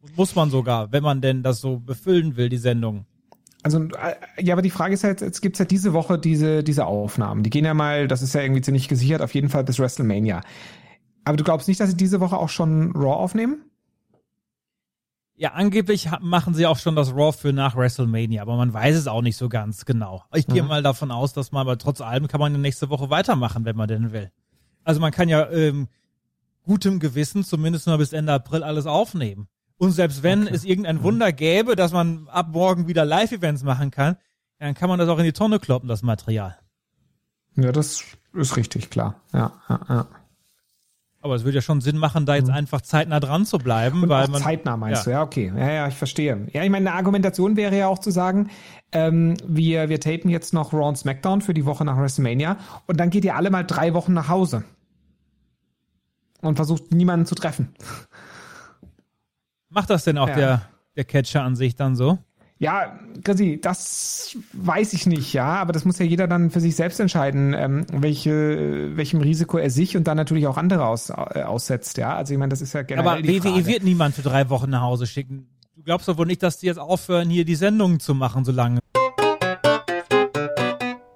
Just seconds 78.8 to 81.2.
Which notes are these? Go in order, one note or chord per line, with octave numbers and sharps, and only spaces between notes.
C4
D#4 G#4
F#3
A3 D4
F3
G#3 C4
D3
F#3 B3 D4
B3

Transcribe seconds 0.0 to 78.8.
Muss man sogar, wenn man denn das so befüllen will, die Sendung. Also, äh, ja, aber die Frage ist halt, jetzt gibt's ja diese Woche diese, diese Aufnahmen. Die gehen ja mal, das ist ja irgendwie ziemlich gesichert, auf jeden Fall bis WrestleMania. Aber du glaubst nicht, dass sie diese Woche auch schon Raw aufnehmen? Ja, angeblich machen sie auch schon das Raw für nach WrestleMania, aber man weiß es auch nicht so ganz genau. Ich gehe mhm. mal davon aus, dass man aber trotz allem kann man ja nächste Woche weitermachen, wenn man denn will. Also man kann ja ähm, gutem Gewissen zumindest mal bis Ende April alles aufnehmen. Und selbst wenn okay. es irgendein mhm. Wunder gäbe, dass man ab morgen wieder Live-Events machen kann, dann kann man das auch in die Tonne kloppen, das Material. Ja, das ist richtig, klar. Ja, ja, ja. Aber es würde ja schon Sinn machen, da jetzt mhm. einfach zeitnah dran zu bleiben. Und weil man, zeitnah meinst ja. du, ja, okay. Ja, ja, ich verstehe. Ja, ich meine, eine Argumentation wäre ja auch zu sagen, ähm, wir, wir tapen jetzt noch Raw und SmackDown für die Woche nach WrestleMania und dann geht ihr alle mal drei Wochen nach Hause. Und versucht niemanden zu treffen. Macht das denn auch ja. der, der Catcher an sich dann so? Ja, Chrissy, das weiß ich nicht, ja, aber das muss ja jeder dann für sich selbst entscheiden, ähm, welche, welchem Risiko er sich und dann natürlich auch andere aus, äh, aussetzt, ja. Also ich meine, das ist ja generell Aber WWE Frage. wird niemand für drei Wochen nach Hause schicken. Du glaubst doch wohl nicht, dass die jetzt aufhören, hier die Sendungen zu machen, solange